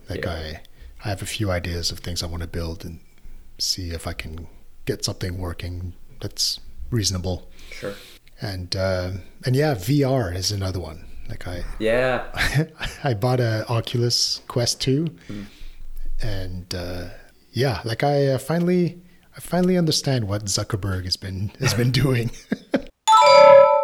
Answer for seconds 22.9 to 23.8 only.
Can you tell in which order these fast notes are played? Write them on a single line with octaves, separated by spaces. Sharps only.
A5 E6 B5 D5 C#5